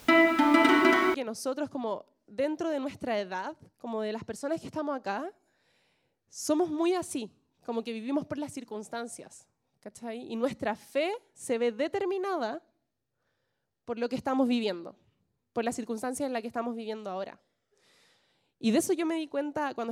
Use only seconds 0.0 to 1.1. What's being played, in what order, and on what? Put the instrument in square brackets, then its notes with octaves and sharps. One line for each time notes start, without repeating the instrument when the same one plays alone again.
[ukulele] E4
D4
E4
E4
F#4
E4
F#4